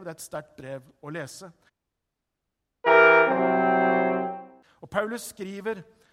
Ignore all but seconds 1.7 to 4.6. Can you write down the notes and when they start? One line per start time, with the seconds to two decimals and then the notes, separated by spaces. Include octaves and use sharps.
2.85 E3 G4 A#4
3.27 C2 F#3 C4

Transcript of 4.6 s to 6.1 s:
Og Paulus skriver